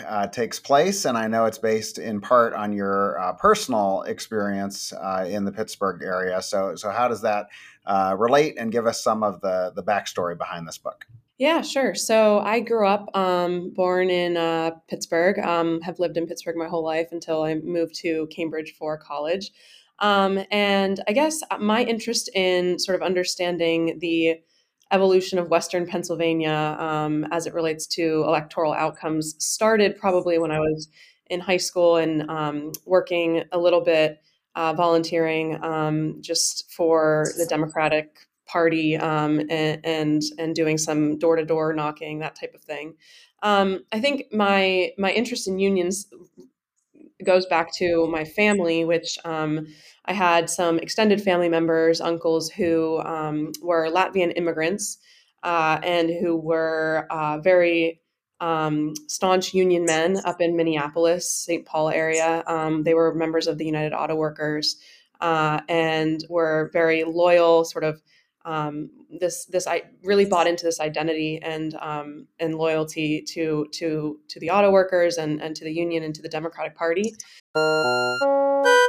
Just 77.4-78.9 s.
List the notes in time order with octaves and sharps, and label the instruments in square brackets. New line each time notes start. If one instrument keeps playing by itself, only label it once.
[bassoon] D#3 [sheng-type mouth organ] F6
[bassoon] B2
C#4
[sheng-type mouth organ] B4 G6